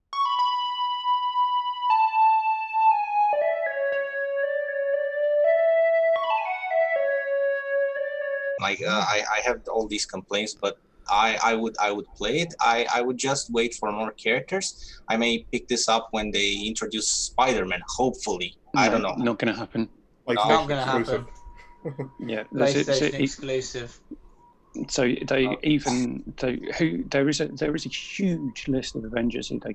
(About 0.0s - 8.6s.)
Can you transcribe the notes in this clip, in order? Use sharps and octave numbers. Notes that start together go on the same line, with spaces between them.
C#6
B5
B5
A5
G#5
D5
E5
C#5
C#5
D5
C#5
D5
E5
C#6
B5
A5
G#5
F#5
E5
C#5
D5
C#5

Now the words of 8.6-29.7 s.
Like uh, I I have all these complaints, but I, I would I would play it. I, I would just wait for more characters. I may pick this up when they introduce Spider-Man. Hopefully, I don't know. Not going to happen. Like Not Not gonna exclusive. happen. Yeah, there's a- PlayStation so- exclusive. So they Oh. even they, who there is a there is a huge list of Avengers who they